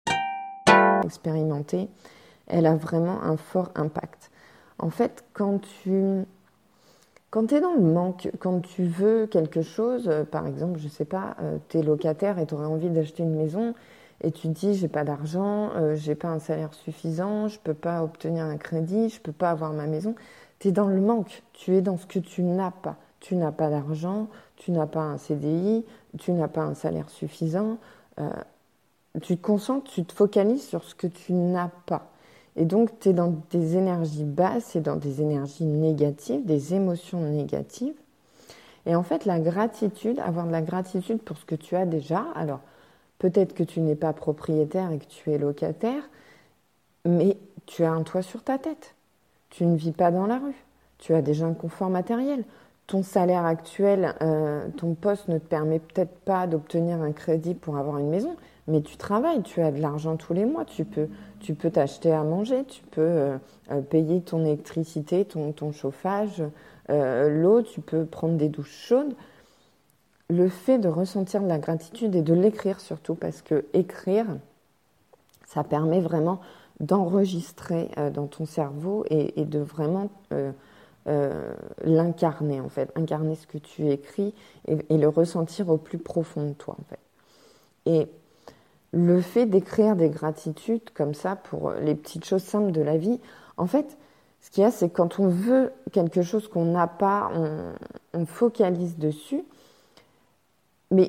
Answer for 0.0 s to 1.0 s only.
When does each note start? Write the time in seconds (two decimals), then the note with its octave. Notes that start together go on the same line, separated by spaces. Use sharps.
0.07 G5 A#5
0.67 G3 A3 F4 A4 B4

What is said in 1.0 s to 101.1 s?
expérimentée, elle a vraiment un fort impact. En fait, quand tu quand tu es dans le manque, quand tu veux quelque chose, euh, par exemple, je sais pas, euh, tu es locataire et tu aurais envie d'acheter une maison et tu te dis j'ai pas d'argent, euh, j'ai pas un salaire suffisant, je peux pas obtenir un crédit, je peux pas avoir ma maison, tu es dans le manque, tu es dans ce que tu n'as pas. tu n'as pas d'argent, tu n'as pas un CDI, tu n'as pas un salaire suffisant. Tu te concentres, tu te focalises sur ce que tu n'as pas. Et donc, tu es dans des énergies basses et dans des énergies négatives, des émotions négatives. Et en fait, la gratitude, avoir de la gratitude pour ce que tu as déjà, alors peut-être que tu n'es pas propriétaire et que tu es locataire, mais tu as un toit sur ta tête. Tu ne vis pas dans la rue. Tu as déjà un confort matériel. Ton salaire actuel, euh, ton poste ne te permet peut-être pas d'obtenir un crédit pour avoir une maison, mais tu travailles, tu as de l'argent tous les mois, tu peux tu peux t'acheter à manger, tu peux euh, euh, payer ton électricité, ton, chauffage, l'eau, tu peux prendre des douches chaudes. Le fait de ressentir de la gratitude et de l'écrire surtout, parce que écrire, ça permet vraiment d'enregistrer euh, dans ton cerveau et, de vraiment euh, euh, l'incarner en fait, incarner ce que tu écris et, le ressentir au plus profond de toi en fait. Et le fait d'écrire des gratitudes comme ça pour les petites choses simples de la vie, en fait, ce qu'il y a, c'est quand on veut quelque chose qu'on n'a pas, on, focalise dessus. Mais